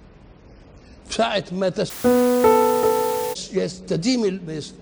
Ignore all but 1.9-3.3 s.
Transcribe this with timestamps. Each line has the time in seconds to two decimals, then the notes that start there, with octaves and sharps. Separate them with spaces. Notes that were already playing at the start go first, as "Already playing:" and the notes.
2.04 B3
2.44 A4
2.83 A4